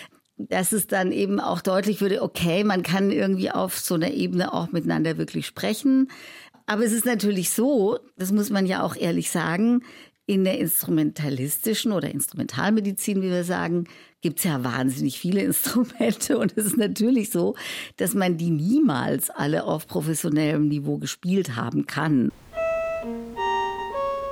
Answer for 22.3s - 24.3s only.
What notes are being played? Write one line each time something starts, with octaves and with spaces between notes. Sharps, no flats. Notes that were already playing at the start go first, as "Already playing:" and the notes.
E5
A#3
G4 A#5
C#5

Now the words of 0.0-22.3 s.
dass es dann eben auch deutlich würde, okay, man kann irgendwie auf so einer Ebene auch miteinander wirklich sprechen. Aber es ist natürlich so, das muss man ja auch ehrlich sagen, in der instrumentalistischen oder Instrumentalmedizin, wie wir sagen, gibt's ja wahnsinnig viele Instrumente und es ist natürlich so, dass man die niemals alle auf professionellem Niveau gespielt haben kann.